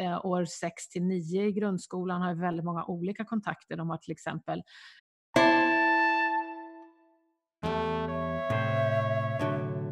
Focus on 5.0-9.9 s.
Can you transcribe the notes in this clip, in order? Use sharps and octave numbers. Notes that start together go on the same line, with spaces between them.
E4 C5 A5
E2 G3 A3
C#5 E5
A2 C3 C5
A2 D3 F#3